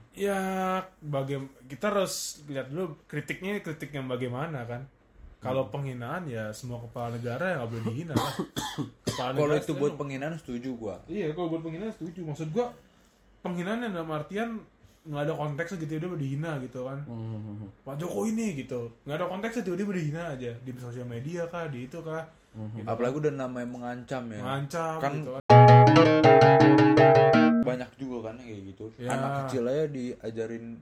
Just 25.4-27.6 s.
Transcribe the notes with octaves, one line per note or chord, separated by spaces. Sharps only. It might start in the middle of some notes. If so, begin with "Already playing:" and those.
B2 G#4 D#5 G#5
B2
C#3 D#4
E3
D#3
C#3 A#4 E5 G5
C#3
C#3 D#4
C#3
C#3 A#4 E5 G5
C#3
D#3 A#3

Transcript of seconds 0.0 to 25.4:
Ya, bagaimana kita harus lihat dulu kritiknya kritik yang bagaimana kan. Kalau penghinaan ya semua kepala negara yang nggak boleh dihina lah. Kepala kalau itu buat penghinaan setuju gua Iya, kalau buat penghinaan setuju. Maksud gua penghinaan yang dalam artian nggak ada konteksnya gitu udah dihina gitu kan. Hmm. Pak Jokowi ini gitu. Nggak ada konteksnya tiba-tiba dihina aja di sosial media kah, di itu kah. Gitu. apalagi udah namanya mengancam ya Mengancam kan gitu kan.